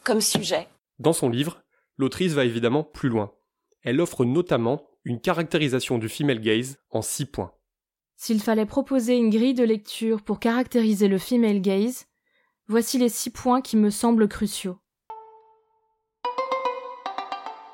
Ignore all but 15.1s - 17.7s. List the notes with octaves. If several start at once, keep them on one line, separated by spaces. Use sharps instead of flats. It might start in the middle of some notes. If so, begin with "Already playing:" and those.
Already playing: A4
B4
C5
C5
B4
G4
G4
G4
A4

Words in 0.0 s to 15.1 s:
comme sujet. Dans son livre, l'autrice va évidemment plus loin. Elle offre notamment une caractérisation du female gaze en six points. S'il fallait proposer une grille de lecture pour caractériser le female gaze, voici les six points qui me semblent cruciaux.